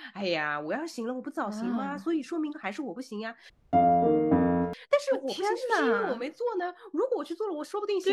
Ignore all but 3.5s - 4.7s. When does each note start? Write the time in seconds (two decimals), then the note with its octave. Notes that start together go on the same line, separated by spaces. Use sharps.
3.73 F2 F5
4.02 D#3 A#3
4.31 F2